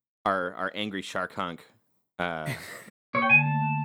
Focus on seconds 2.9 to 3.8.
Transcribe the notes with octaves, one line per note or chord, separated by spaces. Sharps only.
A#3 C#5
G5
D3 G#5
A5
A3
D3